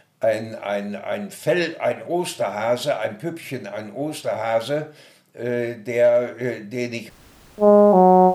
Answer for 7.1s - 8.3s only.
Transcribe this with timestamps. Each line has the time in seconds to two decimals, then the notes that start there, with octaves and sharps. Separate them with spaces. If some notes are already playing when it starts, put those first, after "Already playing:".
7.60 G#3
7.93 F#3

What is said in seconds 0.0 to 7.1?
ein, ein, ein Fell, ein Osterhase, ein Püppchen, ein Osterhase, äh, der, äh, den ich